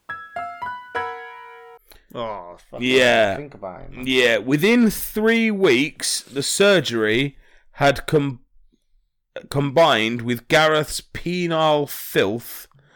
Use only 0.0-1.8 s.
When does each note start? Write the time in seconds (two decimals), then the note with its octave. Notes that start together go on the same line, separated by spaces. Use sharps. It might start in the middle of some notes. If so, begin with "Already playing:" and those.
0.09 E6 G#6
0.36 F5 E6
0.62 B5 F#6
0.95 A#4 F#5 B5 E6 G#6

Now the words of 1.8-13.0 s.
oh, fuck Yeah. Think about it. man. Yeah, within three weeks, the surgery had com- combined with Gareth's penile filth,